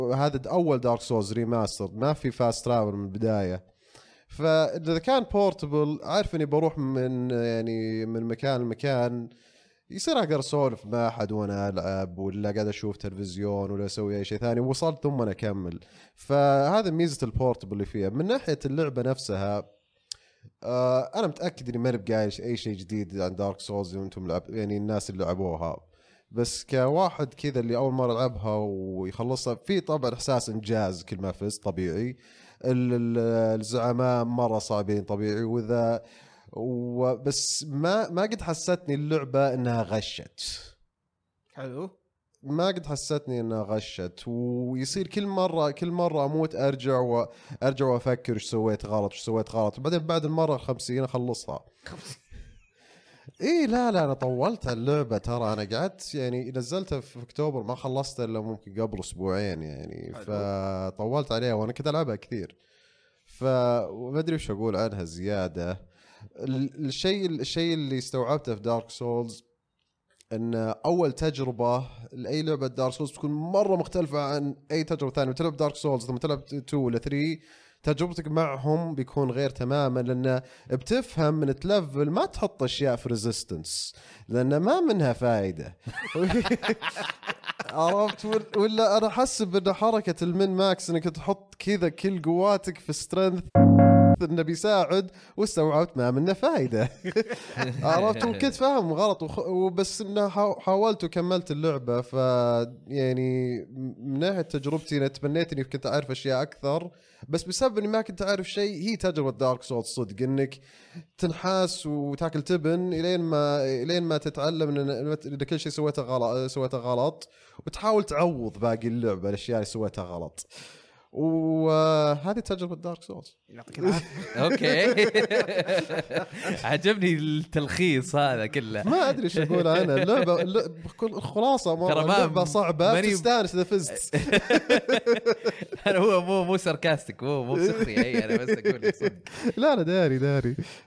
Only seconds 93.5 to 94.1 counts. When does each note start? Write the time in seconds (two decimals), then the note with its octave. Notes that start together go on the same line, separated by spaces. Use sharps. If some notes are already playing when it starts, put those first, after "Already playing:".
93.55 G#2 F3 A#3 C#4 C#5 F5
93.79 C#5 F5